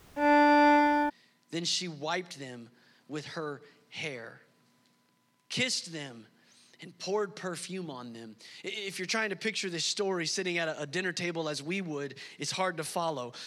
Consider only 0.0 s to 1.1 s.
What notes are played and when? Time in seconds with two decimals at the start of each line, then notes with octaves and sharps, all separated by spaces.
0.19 D4